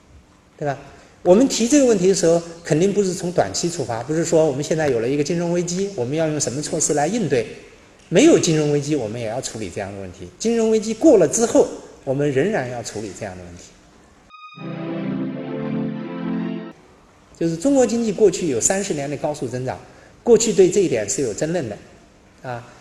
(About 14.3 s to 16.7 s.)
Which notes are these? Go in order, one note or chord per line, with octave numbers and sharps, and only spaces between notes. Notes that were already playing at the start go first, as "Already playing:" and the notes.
Already playing: D#6
C#3 E3 G3 C4 E4
D3 F3 A3 C4
D6
F3 A3 C4 E4 B5
A#5